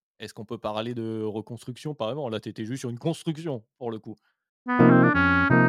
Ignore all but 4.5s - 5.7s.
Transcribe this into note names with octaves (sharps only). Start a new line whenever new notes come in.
B3
C3 F3 A#3 D#4
C4
D4
F2 C#4
C3 F3 A#3 D#4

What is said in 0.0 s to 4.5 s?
est-ce qu'on peut parler de reconstruction par exemple? Là, tu étais juste sur une construction pour le coup.